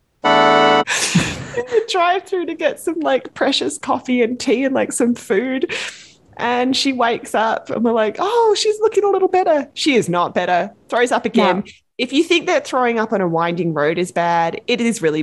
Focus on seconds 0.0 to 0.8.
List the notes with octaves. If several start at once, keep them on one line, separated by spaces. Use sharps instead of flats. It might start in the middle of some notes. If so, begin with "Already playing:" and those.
E2 A3 D4 A4 F#5 B5